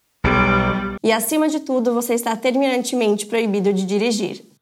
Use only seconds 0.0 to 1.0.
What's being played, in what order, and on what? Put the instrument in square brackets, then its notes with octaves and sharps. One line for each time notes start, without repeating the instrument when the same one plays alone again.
[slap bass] B1 [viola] G3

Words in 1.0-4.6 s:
E acima de tudo, você está terminantemente proibido de dirigir.